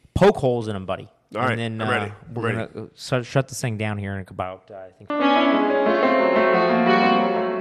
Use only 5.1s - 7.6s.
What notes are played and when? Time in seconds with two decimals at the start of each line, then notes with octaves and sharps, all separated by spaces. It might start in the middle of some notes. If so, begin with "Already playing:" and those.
Already playing: D4
5.19 B3 C#4
5.36 E4
5.52 G#3
5.70 C#4
5.85 A3 F4
6.03 C4
6.20 F#3
6.36 A3
6.53 F3 F#4
6.69 A#3
6.86 G3 F#4
7.03 C4
7.19 F#3
7.36 A3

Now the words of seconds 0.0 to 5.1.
poke holes in them, buddy. All right, and then I'm uh, ready. we're We're gonna uh, shut, shut this thing down here in about uh, I think